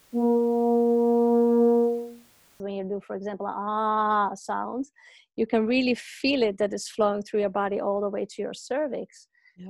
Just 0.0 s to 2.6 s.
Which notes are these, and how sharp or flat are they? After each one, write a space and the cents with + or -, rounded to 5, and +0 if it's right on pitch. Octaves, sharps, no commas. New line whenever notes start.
A#3 +20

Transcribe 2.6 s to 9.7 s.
when you do for example ah sounds you can really feel it that is flowing through your body all the way to your cervix. Yeah.